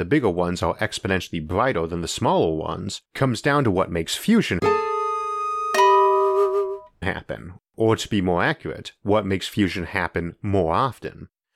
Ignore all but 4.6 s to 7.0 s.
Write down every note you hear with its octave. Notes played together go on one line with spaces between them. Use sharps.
G#4 A4 A5 D#6
G4 D#5 B5